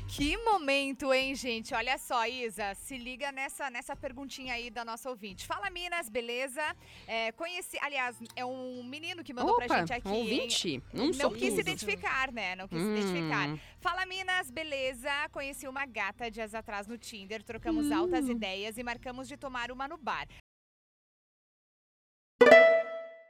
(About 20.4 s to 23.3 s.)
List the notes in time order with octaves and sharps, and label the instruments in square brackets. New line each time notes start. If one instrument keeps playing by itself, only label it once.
[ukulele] B4
D5
E5